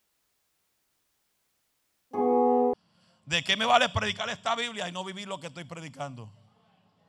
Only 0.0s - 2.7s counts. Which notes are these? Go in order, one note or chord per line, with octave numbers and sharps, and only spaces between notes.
B3 G#4 C#6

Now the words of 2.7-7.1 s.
¿De qué me vale predicar esta Biblia y no vivir lo que estoy predicando?